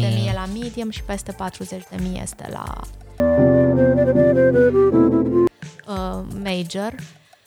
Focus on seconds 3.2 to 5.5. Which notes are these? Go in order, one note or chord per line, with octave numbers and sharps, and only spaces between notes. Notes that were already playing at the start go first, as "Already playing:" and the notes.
Already playing: E2 D5
C3 F3
E2 C5
D5
C5
C3 F3 D5
C5
E2 B4
G4
B2 A3 C4 E4
E4
E4
F4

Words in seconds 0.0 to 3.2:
de mii e la medium și peste 40 de mii este la